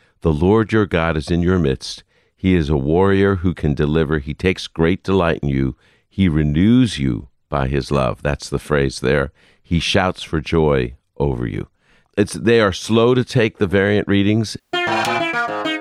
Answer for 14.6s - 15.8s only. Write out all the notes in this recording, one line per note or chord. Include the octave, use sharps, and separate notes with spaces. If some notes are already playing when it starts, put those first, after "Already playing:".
F4
G#2
A2
E4
A#3
G#2
D#4